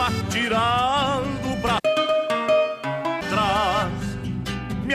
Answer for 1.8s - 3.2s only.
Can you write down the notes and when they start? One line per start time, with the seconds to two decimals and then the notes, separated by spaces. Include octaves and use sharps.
1.84 D#5
1.97 D#4
2.09 D#5
2.30 A#3
2.48 D#5
2.83 C#3
3.05 E4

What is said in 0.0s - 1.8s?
atirado pra